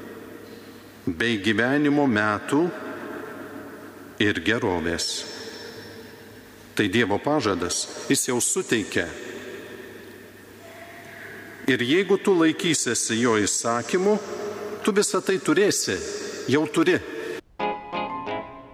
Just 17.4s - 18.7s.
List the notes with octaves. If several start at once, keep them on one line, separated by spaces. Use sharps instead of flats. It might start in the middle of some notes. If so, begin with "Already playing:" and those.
F3 G#3 D4 G#4 G#5 B5
F3 G#3 D4 G#4 A5 C6
A5 C6
G#2 G#3 C4 E4